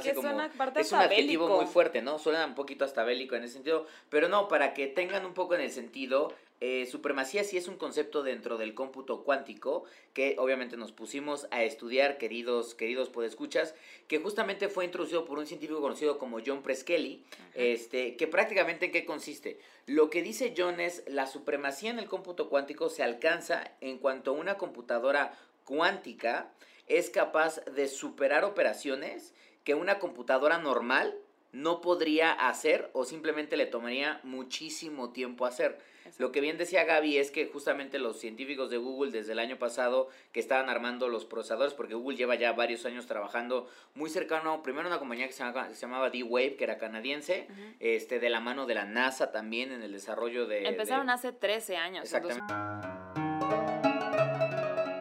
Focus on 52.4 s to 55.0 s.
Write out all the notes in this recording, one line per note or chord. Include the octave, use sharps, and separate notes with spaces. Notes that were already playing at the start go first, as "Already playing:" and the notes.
Already playing: G#3
G#2
F#2
D#3
C#5
A3 D#5
F#5
C#4 E5
F#5
D#5
C#3 E5
F#5
E5
F#3
E5
D#5
E5
C#4